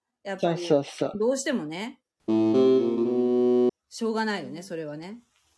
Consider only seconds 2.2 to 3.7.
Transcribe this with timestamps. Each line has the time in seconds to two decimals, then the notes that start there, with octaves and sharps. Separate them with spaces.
2.28 A2
2.53 C3
2.79 A#2
2.97 A#2
3.05 B2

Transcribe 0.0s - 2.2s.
やっそうぱり、そうそう。どうしてもね、